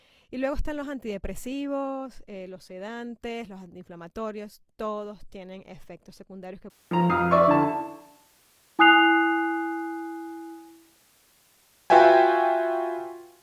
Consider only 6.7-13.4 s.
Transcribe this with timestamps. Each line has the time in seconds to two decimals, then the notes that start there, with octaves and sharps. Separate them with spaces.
6.91 F3 A#5
7.09 F2 F5 D#6
7.31 D5 E5 C#6
7.48 D3 E4 A5
8.79 E4 G#5 D#6 F#6 C7 F7
11.90 F4 F#4 B4 E5 G5 G#5